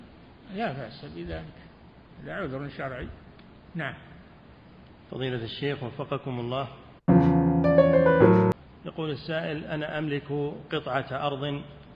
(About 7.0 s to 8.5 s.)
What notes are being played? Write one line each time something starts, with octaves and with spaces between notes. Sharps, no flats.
E2 C#3 F3
D5
C#5
C5
B4
A2 F#3 A#4